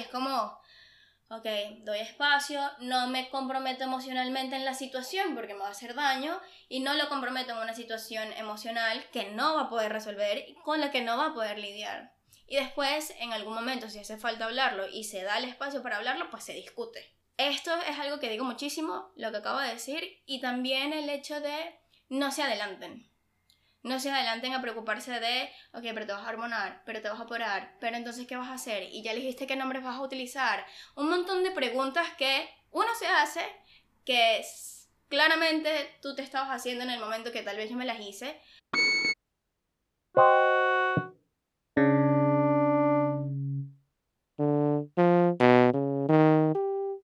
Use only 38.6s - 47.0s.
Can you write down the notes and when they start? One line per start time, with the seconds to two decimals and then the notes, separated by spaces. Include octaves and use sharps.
38.74 C#7
40.17 F#4 C5 D#5 G5
41.77 C#3 D4
44.39 D3
44.98 F3
45.40 B2
45.74 C#3
46.09 D#3
46.55 G4